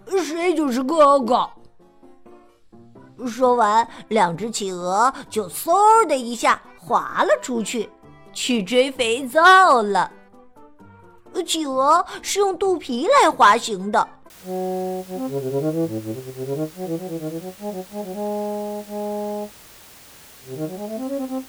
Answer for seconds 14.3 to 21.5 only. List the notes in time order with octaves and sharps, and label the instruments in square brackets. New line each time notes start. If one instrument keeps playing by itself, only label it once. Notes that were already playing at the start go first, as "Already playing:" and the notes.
[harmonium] F#3
F#3
C4
C#3
C3
C#3
D#3
E3
A2
A2
C3
C3
C3
C#3
D#3
F#3
E3
F#3
E3
D#3
E3
F#3
G#3
F#3
G#3
F#3
G#3
G#3
C3
D#3
F#3
G#3
A3
C4
C#4
C4
C4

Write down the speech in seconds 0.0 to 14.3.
谁就是哥哥。说完，两只企鹅就嗖的一下滑了出去，去追肥皂了。企鹅是用肚皮来滑行的，